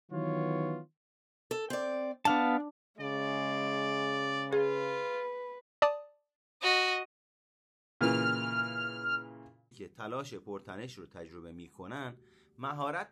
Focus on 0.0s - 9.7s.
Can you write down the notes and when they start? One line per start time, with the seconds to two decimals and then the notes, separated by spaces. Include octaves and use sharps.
0.12 D#3 E3 F#3 B3 F4 C#5
1.51 A4
1.70 C4 D5
2.25 B3 D4 F5 A5
3.01 C#3 G#3 D5
4.53 F4 G#4 B4
5.82 D5 A5 D#6
6.62 F#4 D#5
8.01 A#2 C#3 E3 F6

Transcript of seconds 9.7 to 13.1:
که تلاش پرتنش رو تجربه می‌کنن مهارت